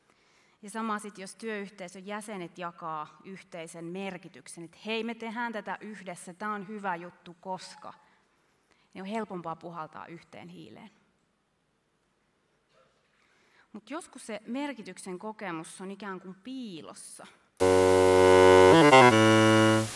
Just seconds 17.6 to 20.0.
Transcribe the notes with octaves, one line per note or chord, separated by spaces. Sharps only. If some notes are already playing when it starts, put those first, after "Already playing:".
Already playing: F#2
E3
D3
C3
B2
A2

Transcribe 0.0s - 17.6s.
Ja sama sitten, jos työyhteisön jäsenet jakaa yhteisen merkityksen, että hei, me tehdään tätä yhdessä, tämä on hyvä juttu, koska, niin on helpompaa puhaltaa yhteen hiileen. Mutta joskus se merkityksen kokemus on ikään kuin piilossa,